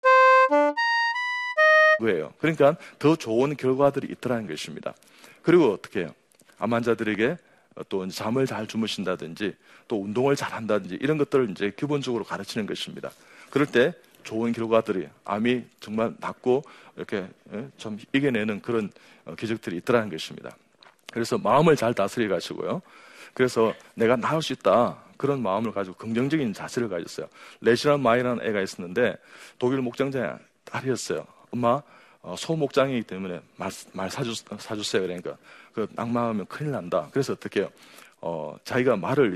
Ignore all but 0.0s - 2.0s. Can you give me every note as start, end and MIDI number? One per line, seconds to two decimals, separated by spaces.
0.05 0.44 72
0.51 0.69 62
0.77 1.11 82
1.14 1.51 83
1.57 1.93 75